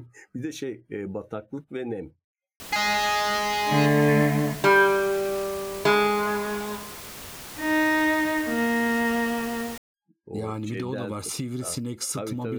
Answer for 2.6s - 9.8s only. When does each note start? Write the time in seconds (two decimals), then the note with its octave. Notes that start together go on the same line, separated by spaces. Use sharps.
2.73 G#4 D#5
3.69 D3 A3
4.64 G3
5.85 G#3
7.59 D#4
8.48 A#3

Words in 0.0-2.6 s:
bir de şey e, bataklık ve nem.